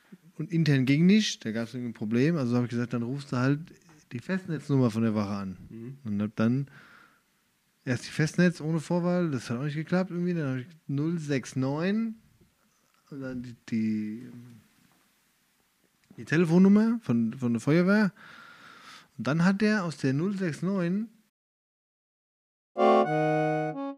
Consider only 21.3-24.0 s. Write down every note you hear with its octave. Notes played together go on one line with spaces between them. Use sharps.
A3 C4 F#4 C5 D5 F5
D#3 F#5
C#4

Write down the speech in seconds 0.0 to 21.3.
Und intern ging nicht, da gab es ein Problem. Also habe ich gesagt, dann rufst du halt die Festnetznummer von der Wache an. Mhm. Und hab dann erst die Festnetz ohne Vorwahl, das hat auch nicht geklappt irgendwie. Dann habe ich 069 und dann die, die, die Telefonnummer von, von der Feuerwehr. Und dann hat der aus der 069